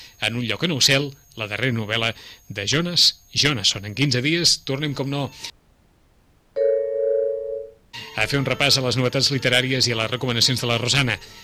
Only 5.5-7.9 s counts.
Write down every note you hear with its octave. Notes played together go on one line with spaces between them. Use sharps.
A4 A#4 C#5